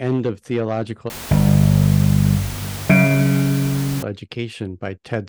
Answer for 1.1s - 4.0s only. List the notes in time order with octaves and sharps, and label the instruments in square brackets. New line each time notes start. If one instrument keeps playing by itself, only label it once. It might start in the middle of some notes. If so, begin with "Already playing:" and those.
[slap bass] G1
[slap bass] C#3 [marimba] F#3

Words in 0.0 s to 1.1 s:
End of Theological